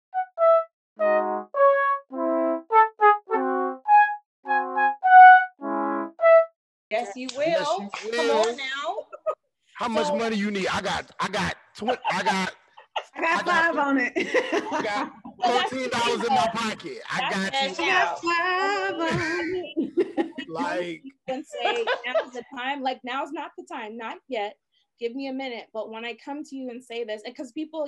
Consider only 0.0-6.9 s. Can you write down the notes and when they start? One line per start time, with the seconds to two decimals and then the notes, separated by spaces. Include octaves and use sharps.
0.11 F#5
0.40 E5
0.99 G#3 D#4 F#4 D#5
1.56 C#5
2.14 C4 E4
2.72 A4
3.01 G#4
3.30 F#4 A4
3.35 C4
3.88 G#5
4.46 C4 F#4 G#5
4.76 G#5
5.05 F#5
5.62 G#3 C#4 E4
6.21 E5